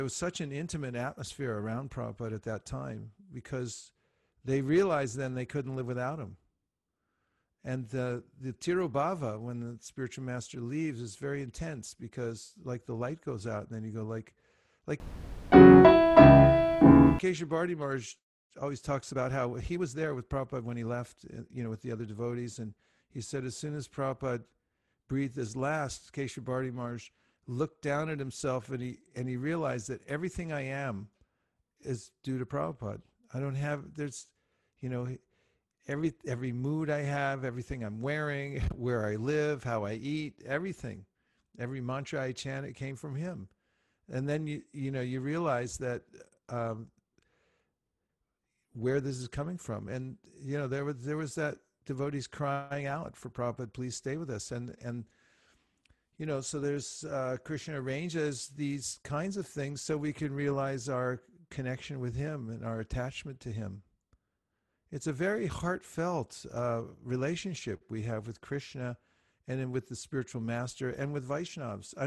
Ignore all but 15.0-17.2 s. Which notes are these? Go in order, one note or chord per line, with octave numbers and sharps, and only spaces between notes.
E2 C#3 F#3 F#4 F#5
E4 E5
C#2 C#3 E3 E4 E5
D#2 C#3 E3